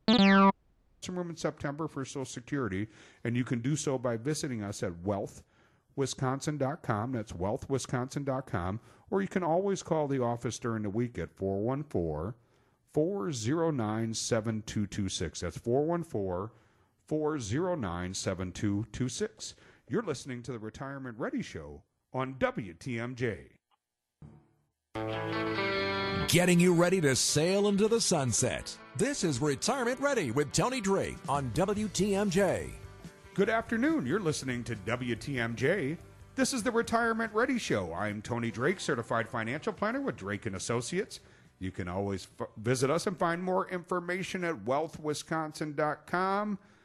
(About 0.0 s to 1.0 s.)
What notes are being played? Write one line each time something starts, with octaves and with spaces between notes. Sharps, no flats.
A3
B3
G3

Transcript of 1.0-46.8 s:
some room in September for Social Security, and you can do so by visiting us at wealthwisconsin.com. That's wealthwisconsin.com. Or you can always call the office during the week at 414 409 7226. That's 414 409 7226. You're listening to the Retirement Ready Show on WTMJ. Getting you ready to sail into the sunset. This is Retirement Ready with Tony Drake on WTMJ. Good afternoon. You're listening to WTMJ. This is the Retirement Ready Show. I'm Tony Drake, certified financial planner with Drake and Associates. You can always f- visit us and find more information at wealthwisconsin.com.